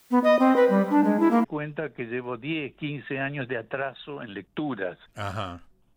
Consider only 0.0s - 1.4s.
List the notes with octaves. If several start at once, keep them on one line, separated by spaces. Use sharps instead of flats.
B3
D#5
C4
B4
G3
D4
G#3
E4
A#3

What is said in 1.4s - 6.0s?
cuenta que llevo 10 15 años de atraso en lecturas. Ajá.